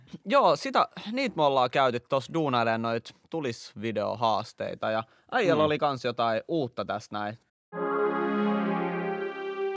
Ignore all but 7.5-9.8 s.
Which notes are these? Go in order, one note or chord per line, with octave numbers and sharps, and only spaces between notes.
F3 G#3 C#4 G#4
G4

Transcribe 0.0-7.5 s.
joo, sitä, niitä me ollaan käyty tuossa duunailemaan noit tulisvideohaasteita ja äijällä mm. oli kans jotain uutta tässä näin.